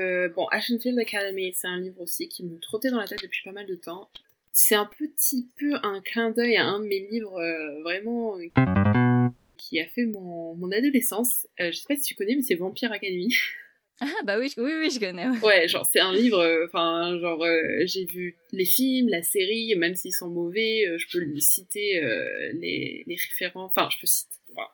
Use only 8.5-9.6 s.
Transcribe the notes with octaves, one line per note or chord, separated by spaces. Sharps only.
C3
F#2
G2
G#2
B2